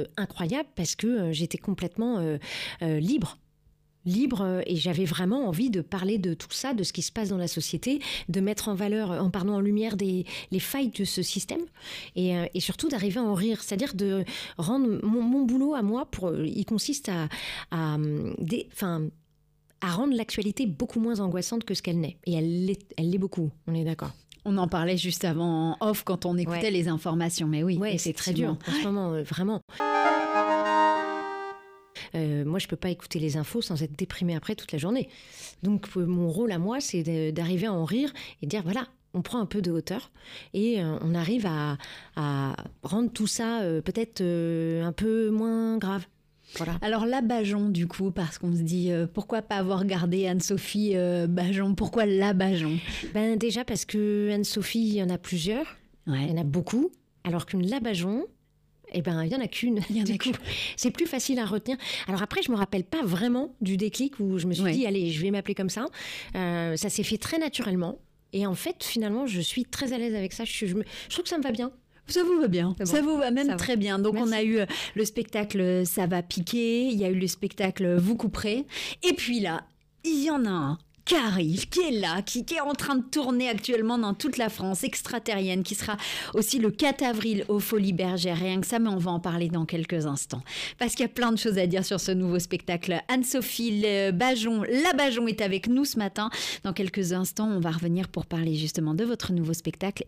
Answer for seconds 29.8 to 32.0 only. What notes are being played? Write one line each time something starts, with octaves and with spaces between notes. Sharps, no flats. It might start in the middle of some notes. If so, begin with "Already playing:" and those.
Already playing: D4 G#4
G5
D#4 F5
G5
G#3 G#5
A#5
D#4 A#5
G4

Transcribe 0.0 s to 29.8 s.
incroyable parce que j'étais complètement libre libre euh, et j'avais vraiment envie de parler de tout ça, de ce qui se passe dans la société, de mettre en valeur, en pardon, en lumière des, les failles de ce système et, euh, surtout d'arriver à en rire, c'est-à-dire de rendre mon, boulot à moi, pour, il consiste à, à, des, enfin, à rendre l'actualité beaucoup moins angoissante que ce qu'elle n'est. Et elle l'est beaucoup, on est d'accord. On en parlait juste avant en off quand on écoutait les informations, mais oui, ouais, c'est très dur en ce moment, euh, vraiment.